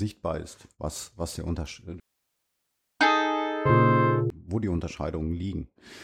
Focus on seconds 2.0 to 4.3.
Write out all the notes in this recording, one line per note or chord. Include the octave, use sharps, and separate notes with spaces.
D#4 G#4 A4
A#2 C#3 C5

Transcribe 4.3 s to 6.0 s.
wo die Unterscheidungen liegen.